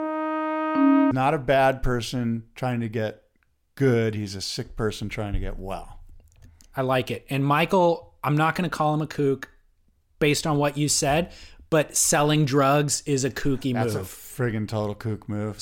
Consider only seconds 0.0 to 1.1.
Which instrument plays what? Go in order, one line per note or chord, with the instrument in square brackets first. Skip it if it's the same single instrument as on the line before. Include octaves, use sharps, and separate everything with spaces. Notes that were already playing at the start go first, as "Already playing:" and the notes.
Already playing: [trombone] D#4
[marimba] C#4